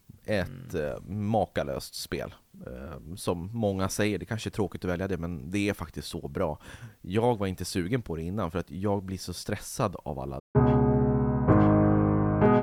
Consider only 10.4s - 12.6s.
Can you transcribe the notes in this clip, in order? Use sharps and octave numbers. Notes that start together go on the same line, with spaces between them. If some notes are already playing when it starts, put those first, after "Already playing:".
C#2 B2 G#3
G#1 G#2 D#3
B2 G#3